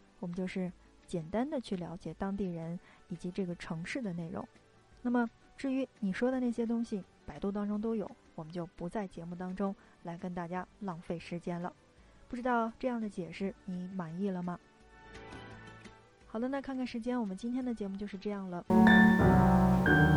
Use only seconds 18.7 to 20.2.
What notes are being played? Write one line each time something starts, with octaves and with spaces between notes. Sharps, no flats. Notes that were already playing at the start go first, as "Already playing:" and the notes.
Already playing: A2 F#3
A6
C2 C3 F#3
D#2 D3 F#3 G6